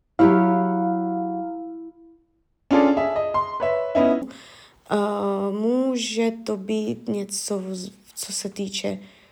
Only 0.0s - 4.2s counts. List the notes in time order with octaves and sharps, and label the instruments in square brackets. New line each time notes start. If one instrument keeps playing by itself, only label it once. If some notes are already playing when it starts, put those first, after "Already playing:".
[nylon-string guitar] F#3 G4 C#5 [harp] E4 [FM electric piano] F5
[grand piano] C#4 D4 F4 G#4 A4 D5
G#4 E5
D#5
C6
B4 C#5 E5
B3 C#4 D#4 E4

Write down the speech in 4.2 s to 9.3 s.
Uh, může to být něco, co se týče,